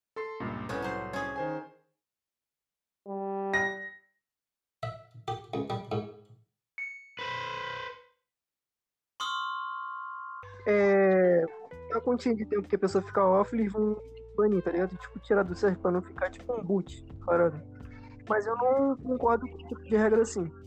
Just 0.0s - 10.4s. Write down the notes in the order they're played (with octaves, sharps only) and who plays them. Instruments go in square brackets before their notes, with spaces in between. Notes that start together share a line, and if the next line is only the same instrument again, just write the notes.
[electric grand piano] A4 C6 C7
C#2 G2 A#2
[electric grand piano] C2 [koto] A2 B3 C#4
[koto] F#3 C5
C#4 G#4
[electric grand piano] D#3 C5 G#5
[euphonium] G3
[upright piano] A#6
[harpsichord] E5
G4
C#2
G3
G#2
[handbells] C#7
[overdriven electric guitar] B4 C5
[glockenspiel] C6 C#6 D#6 F6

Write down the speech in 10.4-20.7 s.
é. A continha de tempo que a pessoa fica off, eles vão banir, tá ligado? Tipo, tirar do server pra não ficar tipo um boot, parada. Mas eu não concordo com esse tipo de regra assim.